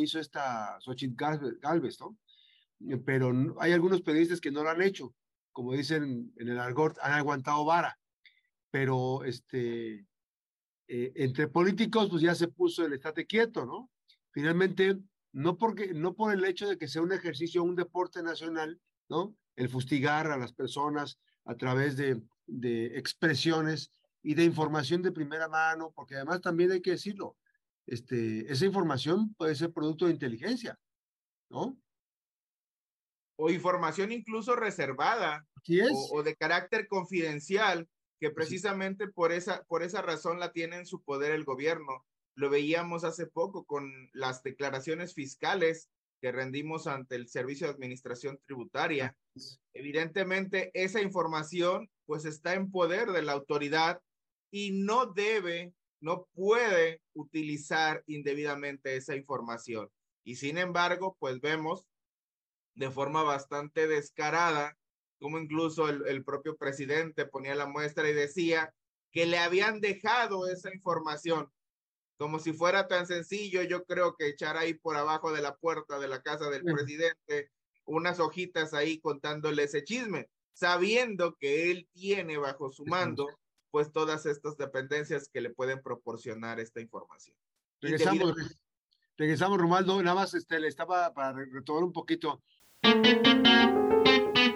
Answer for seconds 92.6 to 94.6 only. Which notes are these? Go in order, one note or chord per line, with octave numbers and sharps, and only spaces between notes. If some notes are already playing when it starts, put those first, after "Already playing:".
A3 A#3
A#3 B3
A#3 C4
A#3 F#4
G4
G#4
A4
C4 G#4
G#4
B3